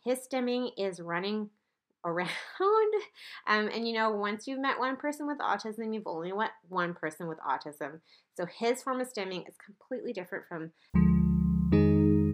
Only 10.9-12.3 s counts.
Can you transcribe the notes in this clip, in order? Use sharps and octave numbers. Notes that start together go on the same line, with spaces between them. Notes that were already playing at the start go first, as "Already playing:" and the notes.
D2 D3 F3 G#3
F2 D#3 G#3 D#4 G#4